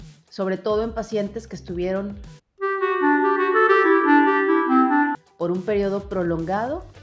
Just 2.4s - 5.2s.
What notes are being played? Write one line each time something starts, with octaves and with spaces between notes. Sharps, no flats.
G4
F#4
D4
G4
F#4
A4
G4
E4
D4
G4
E4
C4
D4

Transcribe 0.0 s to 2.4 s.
sobre todo en pacientes que estuvieron